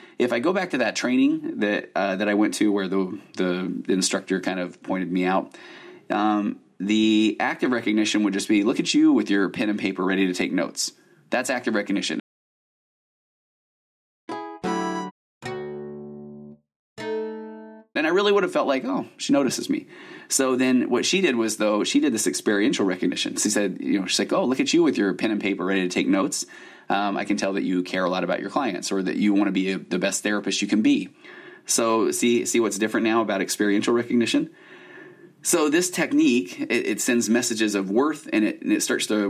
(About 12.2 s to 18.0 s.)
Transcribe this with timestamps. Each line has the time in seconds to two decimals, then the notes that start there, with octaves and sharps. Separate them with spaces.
14.29 E4 G#4
14.64 D3 F#3 A3 E4 G4 B5
15.42 D2 F#4
16.98 A3 D#4